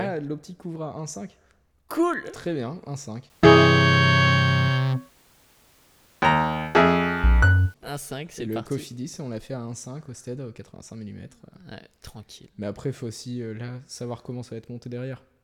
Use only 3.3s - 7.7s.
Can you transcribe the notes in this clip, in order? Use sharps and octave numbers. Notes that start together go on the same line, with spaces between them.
G2 C3 E3 E4 G#4 C#5 G6
D#2 A#5
F2 G#4 E5
A#1
F#2 F#6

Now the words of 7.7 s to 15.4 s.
Un 5, Et c'est le parti. Cofidis, on l'a fait à 1,5 au stead, au 85 mm. Ouais, tranquille. Mais après, il faut aussi euh, là savoir comment ça va être monté derrière.